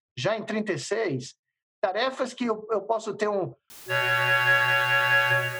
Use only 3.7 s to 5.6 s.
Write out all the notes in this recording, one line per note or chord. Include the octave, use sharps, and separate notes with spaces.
B2 C#5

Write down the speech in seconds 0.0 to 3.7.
já em 36, tarefas que eu, eu posso ter um,